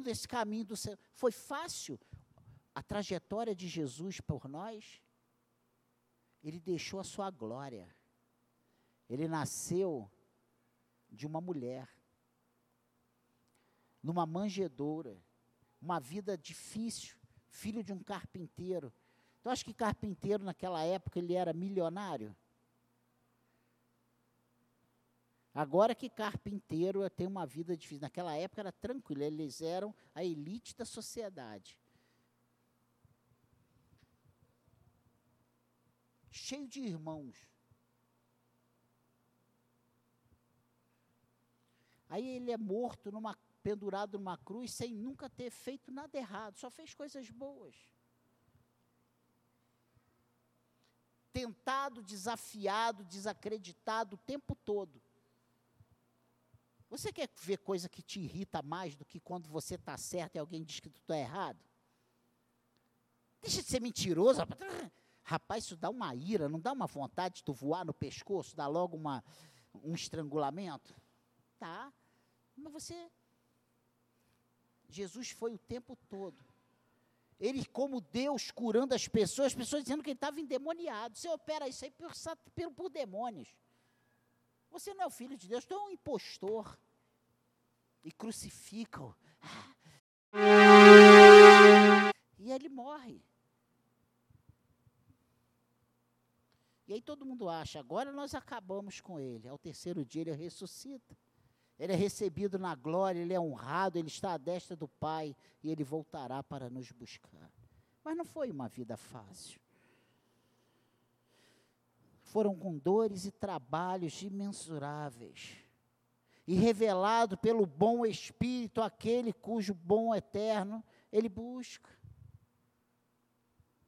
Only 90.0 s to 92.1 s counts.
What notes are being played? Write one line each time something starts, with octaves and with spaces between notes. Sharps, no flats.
G#3 G4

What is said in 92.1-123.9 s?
e ele morre. E aí todo mundo acha, agora nós acabamos com ele. Ao terceiro dia ele ressuscita. Ele é recebido na glória, ele é honrado, ele está à destra do Pai e ele voltará para nos buscar. Mas não foi uma vida fácil. Foram com dores e trabalhos imensuráveis. E revelado pelo bom Espírito, aquele cujo bom eterno ele busca.